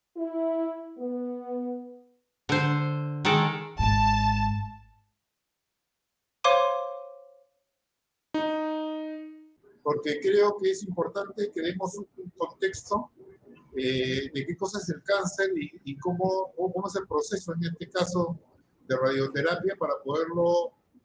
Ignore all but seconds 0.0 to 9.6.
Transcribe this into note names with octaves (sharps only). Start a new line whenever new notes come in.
E4
B3
D3 C5
D#3 G#3 A4 D5
G#1 G#2 A5
C5 C#5 F5 C6 D6 D#7
D#4